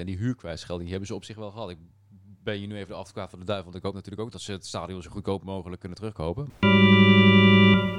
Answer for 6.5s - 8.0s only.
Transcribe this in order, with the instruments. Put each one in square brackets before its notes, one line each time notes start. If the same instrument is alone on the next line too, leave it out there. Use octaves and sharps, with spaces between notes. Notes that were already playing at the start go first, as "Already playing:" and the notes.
[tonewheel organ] G#2 F#3 G3 B5 D6 F6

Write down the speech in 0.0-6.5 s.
En die huurkwijtschelding die hebben ze op zich wel gehad. Ik ben je nu even de advocaat van de duivel. Want ik hoop natuurlijk ook dat ze het stadion zo goedkoop mogelijk kunnen terugkopen.